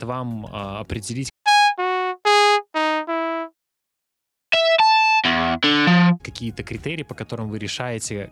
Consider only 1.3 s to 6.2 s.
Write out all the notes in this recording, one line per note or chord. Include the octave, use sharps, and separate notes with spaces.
G#5
F#4
G#4
D#4
E4
E5
A5
E2
D3
F3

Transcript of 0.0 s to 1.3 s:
вам э, определить